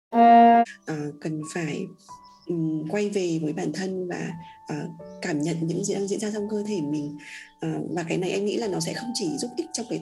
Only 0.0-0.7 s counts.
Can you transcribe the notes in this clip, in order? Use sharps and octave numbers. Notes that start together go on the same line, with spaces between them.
A#3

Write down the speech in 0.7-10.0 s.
uh, cần phải um, quay về với bản thân và uh, cảm nhận những gì đang diễn ra trong cơ thể mình. Uh, và cái này em nghĩ là nó sẽ không chỉ giúp ích trong cái